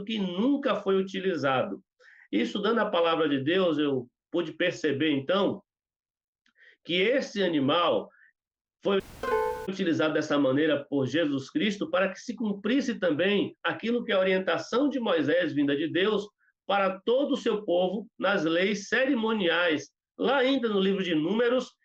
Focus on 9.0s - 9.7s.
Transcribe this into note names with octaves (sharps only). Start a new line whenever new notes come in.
A4 B4 C5